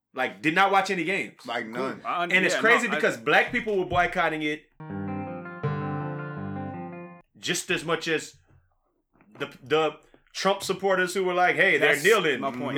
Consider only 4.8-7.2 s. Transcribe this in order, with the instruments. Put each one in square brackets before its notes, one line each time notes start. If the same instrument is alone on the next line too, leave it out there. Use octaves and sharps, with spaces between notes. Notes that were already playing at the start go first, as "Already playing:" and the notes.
Already playing: [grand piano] D#3
[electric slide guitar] G2
C4
F3
F4
[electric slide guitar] G2 [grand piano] D3
[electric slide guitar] C4
F3
F4
G2
C4
F3
F4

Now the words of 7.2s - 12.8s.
just as much as the the Trump supporters who were like, "Hey, they're That's kneeling." my point.